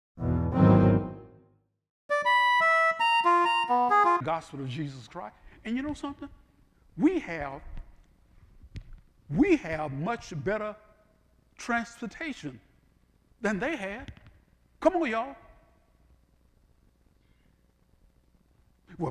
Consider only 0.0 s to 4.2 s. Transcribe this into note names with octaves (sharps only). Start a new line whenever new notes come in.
G#1 E2 B2
G#1 E2 D#3 F#3 C4
D5
B5
E5
A#5
F4
A#5
B3
G#4
F4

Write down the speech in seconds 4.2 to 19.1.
gospel of Jesus Christ. And you know something? We have we have much better transportation than they had. Come on, y'all. Well,